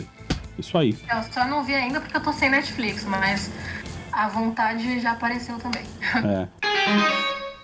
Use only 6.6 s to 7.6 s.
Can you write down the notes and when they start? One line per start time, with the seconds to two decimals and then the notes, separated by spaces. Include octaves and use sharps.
6.64 G#4
6.75 G4
6.87 G#3
6.98 D#4
7.10 C#5